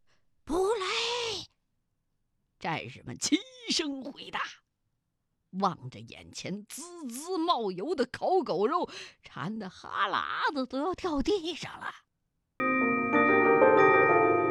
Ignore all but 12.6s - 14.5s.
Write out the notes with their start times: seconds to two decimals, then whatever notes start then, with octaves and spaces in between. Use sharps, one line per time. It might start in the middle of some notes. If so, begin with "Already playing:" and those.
Already playing: A#3 C4 D#6 A#6 D7
12.81 A#3
13.13 A#3 D4 D#6 A#6 D7
13.28 G4 A#4
13.44 G4 A#4
13.62 A4 C5
13.77 G4 A#4 D#6 A#6 D7
13.93 G4 A#4
14.09 F4 A4